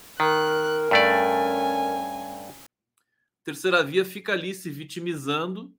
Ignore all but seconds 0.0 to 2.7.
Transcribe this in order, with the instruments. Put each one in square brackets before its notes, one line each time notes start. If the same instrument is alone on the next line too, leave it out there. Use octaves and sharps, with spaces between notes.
[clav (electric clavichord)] D#3 [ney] A#4 [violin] F#6
[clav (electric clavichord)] G2 A3 D5 [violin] C#4 G#5